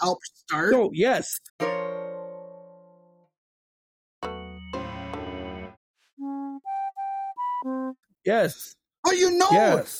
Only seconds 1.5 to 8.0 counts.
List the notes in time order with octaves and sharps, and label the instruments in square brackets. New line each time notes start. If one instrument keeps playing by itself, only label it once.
[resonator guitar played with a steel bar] F3 D4 A#4 C5 C#5
[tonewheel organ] D#2 F#3 [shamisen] A3 B3 F#4
[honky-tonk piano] C#2 A2 [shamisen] C5
[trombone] F#2 [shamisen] D3
[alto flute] C#4
G5
G5
B5
C4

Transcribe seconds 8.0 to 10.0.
yes, But you know, Yes.